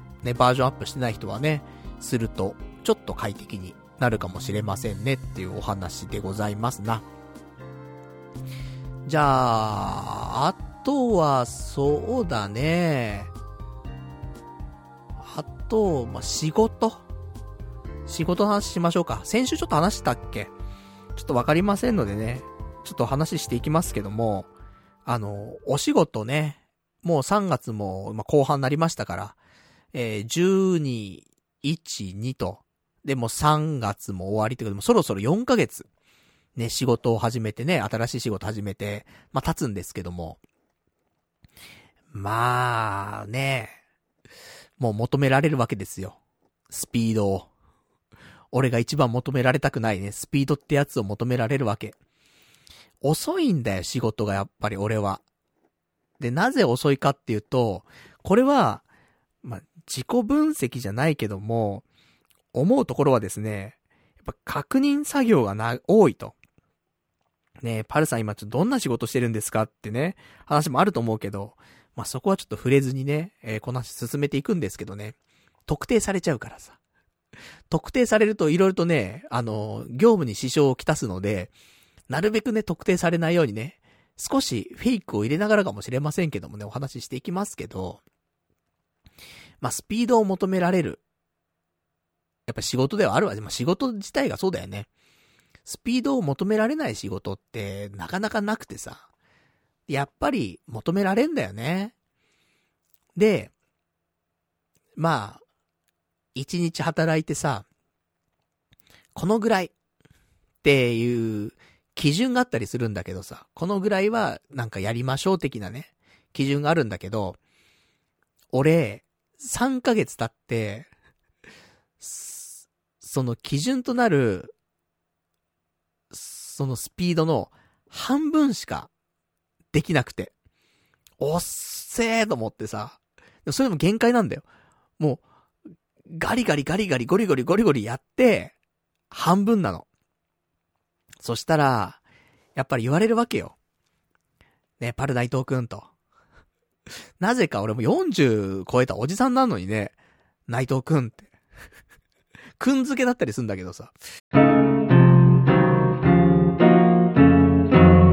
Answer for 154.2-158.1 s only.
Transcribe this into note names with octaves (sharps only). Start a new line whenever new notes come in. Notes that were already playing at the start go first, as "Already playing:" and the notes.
C#2 C#3 A3 D#4
C2 C3 F3
C#2 C3 D#3 F#3 C4
D#2 C#3 F3
F3 A#3 D#4 F#4
F2 C#3 A3 C#4
F2 D#3 F#3 C4